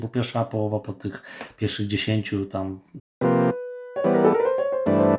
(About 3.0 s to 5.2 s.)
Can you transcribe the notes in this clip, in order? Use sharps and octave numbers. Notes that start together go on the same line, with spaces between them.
C3 F3 A#3 B4
C#5
E3 G3 B3 C5
A#4
A4
A#4
B4
C5
C#5
C5
G2 E3 A3 D4 C5
C5